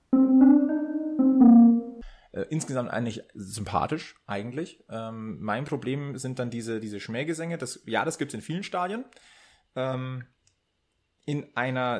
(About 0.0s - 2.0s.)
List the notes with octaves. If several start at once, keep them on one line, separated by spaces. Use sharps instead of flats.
C4
D4
D#4
C4
A#3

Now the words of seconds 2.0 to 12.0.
äh, insgesamt eigentlich sympathisch eigentlich. Ähm, mein Problem sind dann diese diese Schmähgesänge. Das ja, das gibt's in vielen Stadien. Ähm, in einer